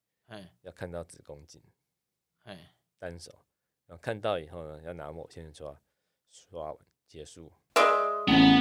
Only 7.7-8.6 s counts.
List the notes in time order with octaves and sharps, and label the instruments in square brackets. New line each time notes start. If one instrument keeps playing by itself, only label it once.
[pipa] G#3 D5 E5
[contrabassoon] A1 [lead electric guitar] B3 F#5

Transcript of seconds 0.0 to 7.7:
嘿要看到子宫颈，嘿单手，然后看到以后呢，要拿抹线刷，刷完结束